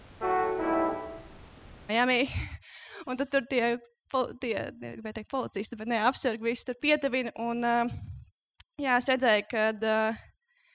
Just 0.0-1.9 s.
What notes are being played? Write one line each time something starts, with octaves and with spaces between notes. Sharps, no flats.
A2 F#3 A3 F#4
B1 A2 G3 E4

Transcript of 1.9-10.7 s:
Miami, un tad tur tie, tie, teikt, policisti, bet ne apsargi, visi tur pietavina un uh, Jā, es redzēju, ka uh,